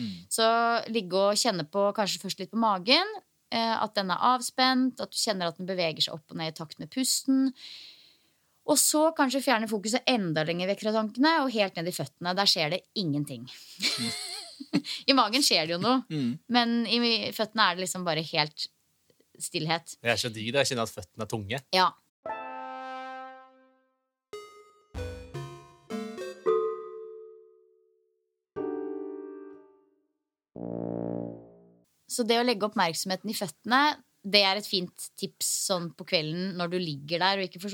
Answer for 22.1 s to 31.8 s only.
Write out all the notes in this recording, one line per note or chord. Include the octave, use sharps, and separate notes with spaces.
C4 E5 A5
G#4
B1 F2 B4
C#3 F4
G#3 A#3 A4
F#4 C5
F#4 A4 D#6
D4 D#4 F#4 G4 A4
A#1